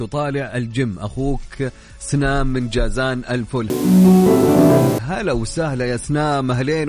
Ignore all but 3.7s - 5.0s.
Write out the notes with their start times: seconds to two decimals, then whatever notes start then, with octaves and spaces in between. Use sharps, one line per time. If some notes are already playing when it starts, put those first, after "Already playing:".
Already playing: B2 D3
3.83 F#3
4.04 F#4
4.26 A2 C3 A3
4.40 B2 D3
4.48 D4
4.55 C3 E3
4.69 A2 C3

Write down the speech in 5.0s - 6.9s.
هلا وسهلا يا سنام. أهلين